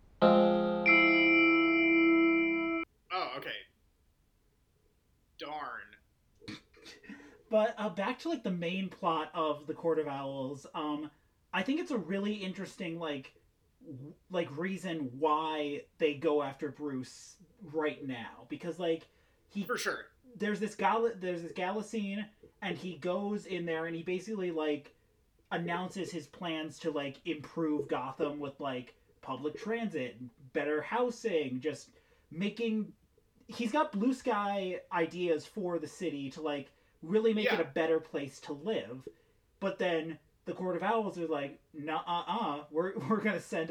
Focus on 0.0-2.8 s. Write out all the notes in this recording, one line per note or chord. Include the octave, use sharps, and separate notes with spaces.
F3 G#3 C4
E4 E6 C7 D7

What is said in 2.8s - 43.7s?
Oh, okay. Darn. But uh, back to like the main plot of the Court of Owls. Um, I think it's a really interesting like w- like reason why they go after Bruce right now because like he For sure. There's this gala there's this gala scene and he goes in there and he basically like announces his plans to like improve Gotham with like public transit, better housing, just making he's got blue sky ideas for the city to like really make it a better place to live. But then the Court of Owls are like, nah uh uh, we're we're gonna send